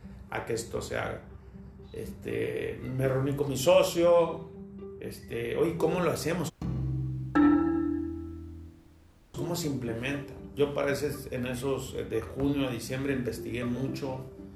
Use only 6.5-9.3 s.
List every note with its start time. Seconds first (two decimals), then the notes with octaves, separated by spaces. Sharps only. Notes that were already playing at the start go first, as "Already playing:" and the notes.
6.62 C2 D#4
7.35 E2 D4 E4 E6